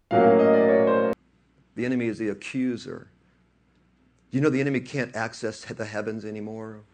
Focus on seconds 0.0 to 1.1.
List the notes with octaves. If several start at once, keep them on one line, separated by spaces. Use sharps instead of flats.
A2 F#3 A#3 C#4 F5
F5
D#5
D5
C#5
C5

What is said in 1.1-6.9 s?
The enemy is the accuser. You know the enemy can't access the heavens anymore?